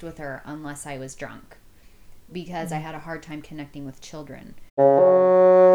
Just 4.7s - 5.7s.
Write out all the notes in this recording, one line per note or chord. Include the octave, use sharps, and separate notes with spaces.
C#3
F#3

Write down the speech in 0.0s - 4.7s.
with her unless I was drunk because I Mm-hmm. had a hard time connecting with children.